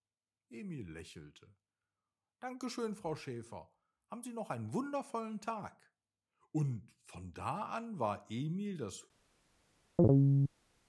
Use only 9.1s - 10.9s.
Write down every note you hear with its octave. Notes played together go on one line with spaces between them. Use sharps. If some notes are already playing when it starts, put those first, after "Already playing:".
F3
A2
C#3